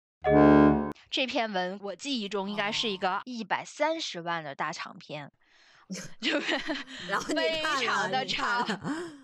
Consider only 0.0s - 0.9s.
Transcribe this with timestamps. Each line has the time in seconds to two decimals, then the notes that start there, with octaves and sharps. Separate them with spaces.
0.24 D2 G#4 D#5 F#5